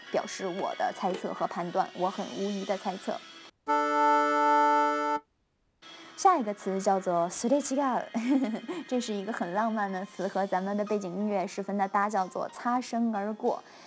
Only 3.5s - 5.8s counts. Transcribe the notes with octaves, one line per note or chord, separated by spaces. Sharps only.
D4 A4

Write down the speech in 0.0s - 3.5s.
表示我的猜测和判断，我很无疑的猜测。